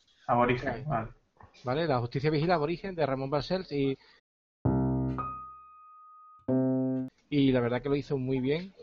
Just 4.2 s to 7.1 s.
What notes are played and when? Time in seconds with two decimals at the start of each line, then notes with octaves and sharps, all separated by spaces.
4.65 C2
5.18 D#6
6.48 C3